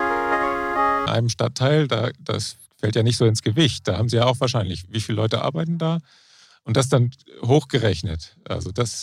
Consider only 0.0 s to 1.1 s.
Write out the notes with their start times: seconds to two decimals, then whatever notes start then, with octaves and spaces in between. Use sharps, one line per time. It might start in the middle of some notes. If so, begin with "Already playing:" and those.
Already playing: C#4 F4 G#4
0.10 A#4
0.31 D#5
0.42 C#5
0.75 C#4 G#4 D#5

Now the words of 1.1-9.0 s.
einem Stadtteil, da, das fällt ja nicht so ins Gewicht. Da haben Sie ja auch wahrscheinlich, wie viele Leute arbeiten da? Und das dann hochgerechnet. Also das